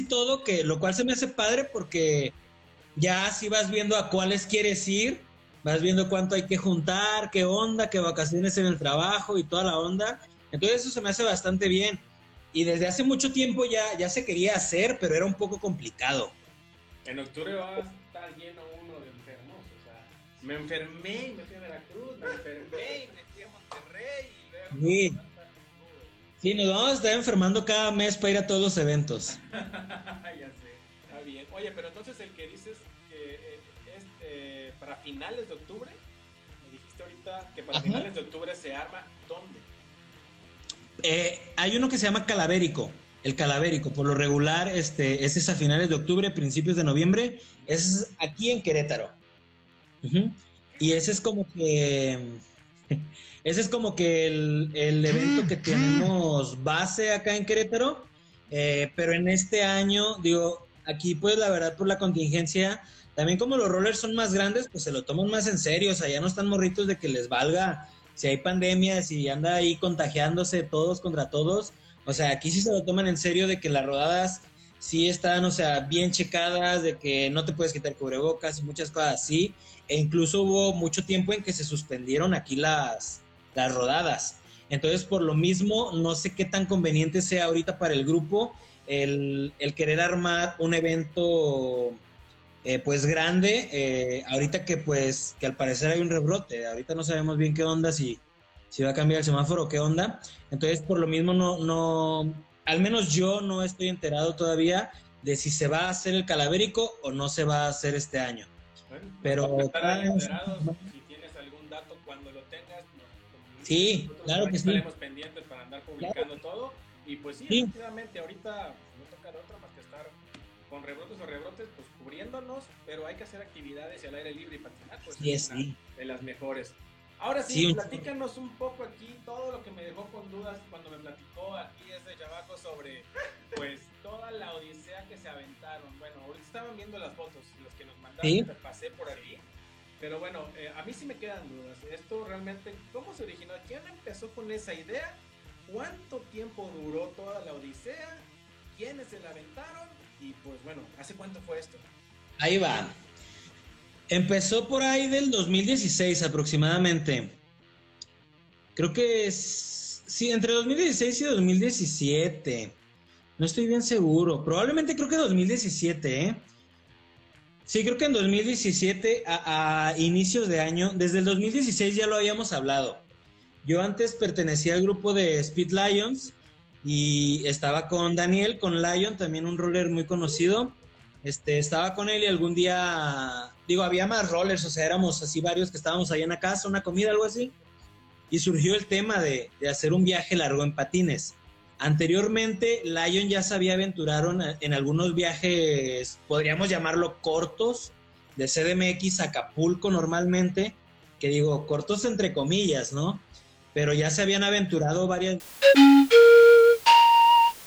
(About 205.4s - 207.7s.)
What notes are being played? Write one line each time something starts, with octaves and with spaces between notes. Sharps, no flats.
C#5
C#4
A#4
A#5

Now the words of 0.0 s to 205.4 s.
todo, que lo cual se me hace padre porque ya si vas viendo a cuáles quieres ir, vas viendo cuánto hay que juntar, qué onda, qué vacaciones en el trabajo y toda la onda. Entonces eso se me hace bastante bien. Y desde hace mucho tiempo ya, ya se quería hacer, pero era un poco complicado. En octubre va a estar lleno uno de enfermos. O sea, me enfermé y me fui a Veracruz, me enfermé y me fui a Monterrey y luego. Sí. Sí, nos vamos a estar enfermando cada mes para ir a todos los eventos. ya sé, está bien. Oye, pero entonces el que dices que eh, es eh, para finales de octubre, me dijiste ahorita que para Ajá. finales de octubre se arma, ¿dónde? Eh, hay uno que se llama Calavérico. el calavérico. Por lo regular, este, ese es a finales de octubre, principios de noviembre. es aquí en Querétaro. Y ese es como que. Ese es como que el, evento que tenemos base acá en Querétaro. Eh, pero en este año, digo, aquí pues la verdad por la contingencia, también como los rollers son más grandes, pues se lo toman más en serio. O sea, ya no están morritos de que les valga si hay pandemia, si anda ahí contagiándose todos contra todos o sea, aquí sí se lo toman en serio de que las rodadas sí están, o sea, bien checadas, de que no te puedes quitar cubrebocas y muchas cosas así. E incluso hubo mucho tiempo en que se suspendieron aquí las, las rodadas. Entonces, por lo mismo, no sé qué tan conveniente sea ahorita para el grupo el, querer armar un evento eh, pues grande, eh, ahorita que pues que al parecer hay un rebrote, ahorita no sabemos bien qué onda, si, si va a cambiar el semáforo, qué onda. Entonces, por lo mismo, no, no, al menos yo no estoy enterado todavía de si se va a hacer el calavérico o no se va a hacer este año. Pero si tienes algún dato cuando lo tengas, sí, claro que sí. Estaremos pendientes para andar publicando todo. Y pues sí, efectivamente, ahorita con rebrotes o rebrotes, pues cubriéndonos, pero hay que hacer actividades y al aire libre y patinar, pues es una de las mejores. Ahora sí, platícanos un poco aquí todo lo que me dejó con dudas cuando me platicó aquí ese chavaco sobre pues toda la odisea que se aventaron. Bueno, ahorita estaban viendo las fotos, los que nos mandaron, ¿Sí? pasé por aquí. Pero bueno, eh, a mí sí me quedan dudas. Esto realmente, ¿cómo se originó? ¿Quién empezó con esa idea? ¿Cuánto tiempo duró toda la odisea? ¿Quiénes se la aventaron? Y pues bueno, ¿hace cuánto fue esto? Ahí va. Empezó por ahí del 2016 aproximadamente. Creo que es. Sí, entre 2016 y 2017. No estoy bien seguro. Probablemente creo que 2017, ¿eh? Sí, creo que en 2017, a, a, inicios de año, desde el 2016 ya lo habíamos hablado. Yo antes pertenecía al grupo de Speed Lions y estaba con Daniel, con Lion, también un roller muy conocido. Este, estaba con él y algún día, digo, había más rollers, o sea, éramos así varios que estábamos allá en la casa, una comida, algo así, y surgió el tema de, hacer un viaje largo en patines. Anteriormente, Lion ya se había aventurado en algunos viajes, podríamos llamarlo cortos, de CDMX a Acapulco normalmente, que digo, cortos entre comillas, ¿no? Pero ya se habían aventurado varias